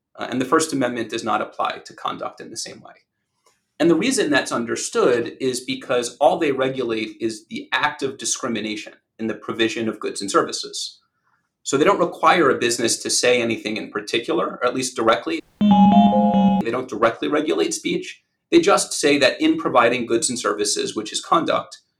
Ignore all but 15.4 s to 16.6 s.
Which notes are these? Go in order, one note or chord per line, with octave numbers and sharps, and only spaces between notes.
G#3
G3 G#5
G#3 F5
C5
G3 C5